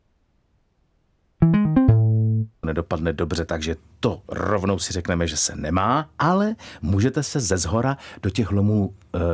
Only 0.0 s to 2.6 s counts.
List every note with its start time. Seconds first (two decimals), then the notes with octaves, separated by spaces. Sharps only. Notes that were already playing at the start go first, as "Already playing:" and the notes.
1.42 E3
1.54 G#3
1.65 D#3
1.76 C4
1.88 A2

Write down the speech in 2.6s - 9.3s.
nedopadne dobře, takže to rovnou si řekneme, že se nemá, ale můžete se ze zhora do těch lomů e,